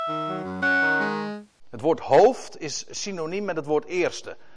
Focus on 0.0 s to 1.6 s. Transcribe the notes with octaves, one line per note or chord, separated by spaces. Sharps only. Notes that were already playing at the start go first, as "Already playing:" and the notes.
Already playing: E5
D#3
F#3
F#2
C#4 F#5
D#3
G#3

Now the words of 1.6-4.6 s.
Het woord hoofd is synoniem met het woord eerste.